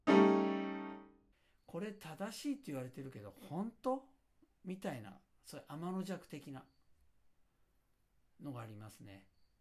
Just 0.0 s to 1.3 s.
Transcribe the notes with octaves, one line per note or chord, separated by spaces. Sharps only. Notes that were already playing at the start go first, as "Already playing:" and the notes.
G3 A3 C#4 D#4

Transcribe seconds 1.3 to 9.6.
これ正しいって言われてるけど本当？みたいな。そういう天の弱的なのがありますね。